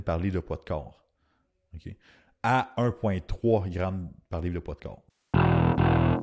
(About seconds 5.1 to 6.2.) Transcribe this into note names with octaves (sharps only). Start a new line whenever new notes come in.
E1
E1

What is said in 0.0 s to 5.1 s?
par litre de poids de corps. À 1,3 grammes par livre de poids de corps.